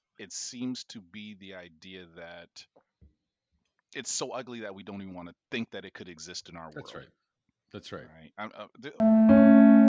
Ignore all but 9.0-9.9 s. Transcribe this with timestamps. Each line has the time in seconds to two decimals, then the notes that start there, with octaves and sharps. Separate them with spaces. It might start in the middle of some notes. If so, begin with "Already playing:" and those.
Already playing: A3
9.29 C#4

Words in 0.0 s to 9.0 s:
it seems to be the idea that it's so ugly that we don't even want to think that it could exist in our That's world That's right. That's right. uh,